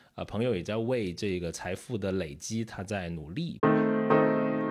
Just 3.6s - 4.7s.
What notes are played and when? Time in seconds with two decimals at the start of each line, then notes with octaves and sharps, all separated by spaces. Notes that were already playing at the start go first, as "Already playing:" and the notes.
3.63 D#3 A3 C4 D#4 C5
4.10 D#3 A3 C4 D#4 A4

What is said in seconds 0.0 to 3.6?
啊，朋友也在为这个财富的累积，他在努力。